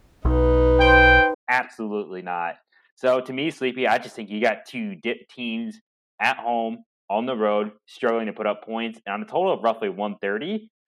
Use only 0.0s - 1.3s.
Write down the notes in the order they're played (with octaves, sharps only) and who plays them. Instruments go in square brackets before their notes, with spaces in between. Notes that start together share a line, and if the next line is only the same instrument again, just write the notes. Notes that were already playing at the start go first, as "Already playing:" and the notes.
[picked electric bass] B1 [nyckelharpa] D#4 B4
[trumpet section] C5 G5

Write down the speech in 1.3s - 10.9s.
Absolutely not. So to me, Sleepy, I just think you got two dip teams at home on the road struggling to put up points, and on a total of roughly 130